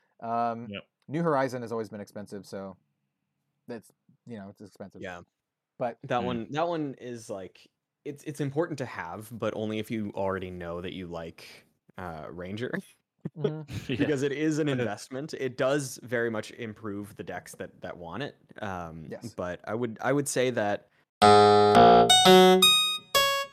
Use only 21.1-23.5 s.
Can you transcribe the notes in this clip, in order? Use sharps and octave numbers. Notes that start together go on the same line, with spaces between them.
G#2
A#1
F#5
F#3
D#6
C#5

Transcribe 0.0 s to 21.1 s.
Um, Yep. New Horizon has always been expensive, so that's you know it's expensive. Yeah, but that Mm. one that one is like it's it's important to have, but only if you already know that you like uh Ranger. mhm. Yeah. because it is an investment. It does very much improve the decks that that want it. Um, Yes. But I would I would say that